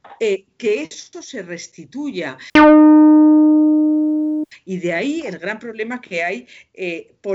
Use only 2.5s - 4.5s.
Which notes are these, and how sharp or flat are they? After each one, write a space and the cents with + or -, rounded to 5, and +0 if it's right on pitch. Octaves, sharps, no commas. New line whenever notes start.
D#4 -30